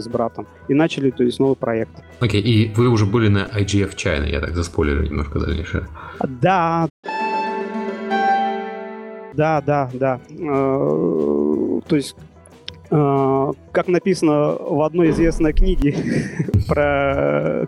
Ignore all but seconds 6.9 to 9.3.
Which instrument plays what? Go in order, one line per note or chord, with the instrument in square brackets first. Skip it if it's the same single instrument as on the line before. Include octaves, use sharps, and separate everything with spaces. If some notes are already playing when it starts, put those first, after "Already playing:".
[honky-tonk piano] G3 [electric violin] A5
[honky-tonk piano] A3
G3
A3
G3
A3
G3
[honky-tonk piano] A3 [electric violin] G5
[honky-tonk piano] G3